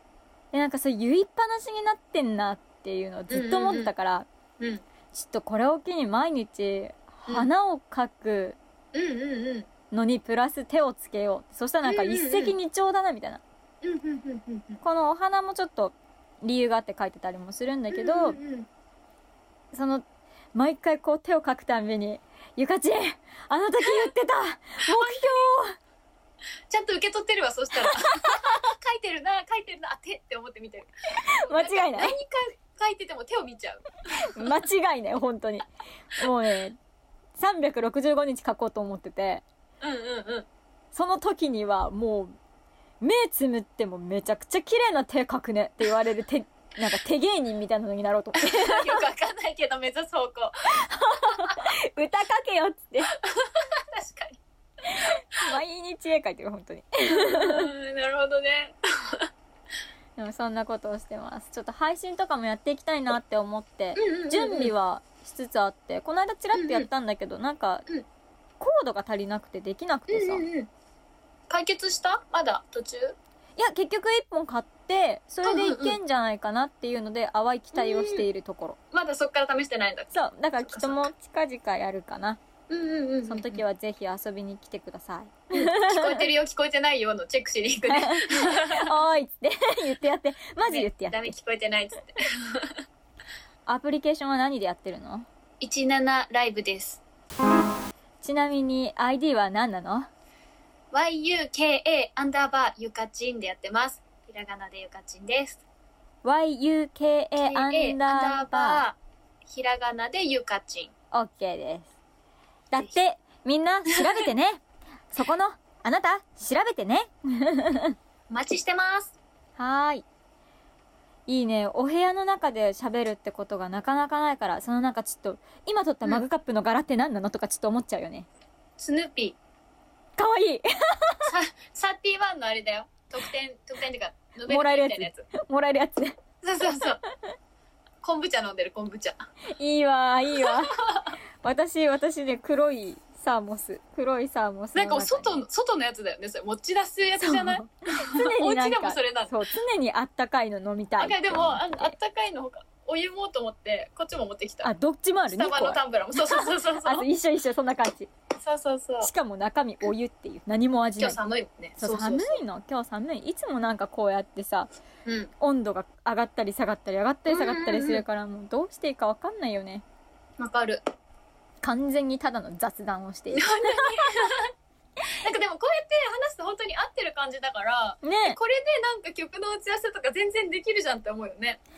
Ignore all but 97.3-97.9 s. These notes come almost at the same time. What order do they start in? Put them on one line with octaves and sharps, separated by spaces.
C4 G#3 D#4 E4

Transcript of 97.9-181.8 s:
ちなみに ID は何なの？Yuka アンダーバーゆかちんでやってます。ひらがなでゆかちんです。?yuka アンダーバー。ひらがなでゆかちん。ー。OK です。だって、みんな調べてね。そこの、あなた、調べてね。お待ちしてます。はーい。いいね。お部屋の中で喋るってことがなかなかないから、そのなんかちょっと、今撮ったマグカップの柄って何なの？とかちょっと思っちゃうよね。スヌーピかわいいー。さ、31のあれだよ。特典、特典っていうか、もらえるやつ。もらえるやつ。そうそうそう。昆布茶飲んでる、昆布茶。いいわ、いいわ。私、私ね、黒いサーモス。黒いサーモスのなんか。外の、外のやつだよね。それ持ち出すやつじゃない？常に お家でか、もそれなのそう、常にあったかいの飲みたいあ、でも、ああったかいのほか、お湯もと思って、こっちも持ってきた。あ、どっちもある？スタバのタンブラーも。そうそうそうそうそ あ、う。一緒一緒、そんな感じ。そうそうそう。しかも中身お湯っていう。何も味ない。今日寒いね。そう寒いの？今日寒い。いつもなんかこうやってさ、うん。温度が上がったり下がったり上がったり下がったりするから、もうどうしていいかわかんないよね。わかる。完全にただの雑談をしている。なんかでもこうやって話すと本当に合ってる感じだから、ねこれでなんか曲の打ち合わせとか全然できるじゃんって思うよね。